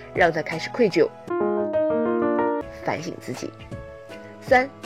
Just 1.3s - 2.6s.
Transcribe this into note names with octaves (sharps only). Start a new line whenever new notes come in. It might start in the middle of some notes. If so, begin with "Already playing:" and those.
Already playing: F4
G#3
D#4
D#4
A#3
F4
D4
A#4